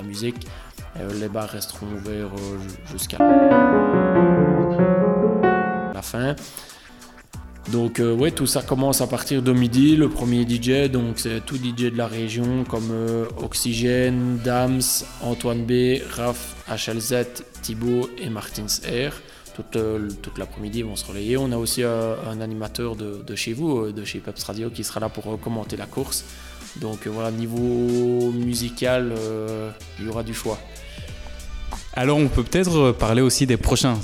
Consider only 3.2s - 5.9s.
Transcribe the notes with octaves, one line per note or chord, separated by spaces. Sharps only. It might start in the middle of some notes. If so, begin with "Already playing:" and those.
Already playing: D4 F4
C#4
C#4
B3
G#3
F#3
F3
D3
F3
F#3
G#3
A3
F#4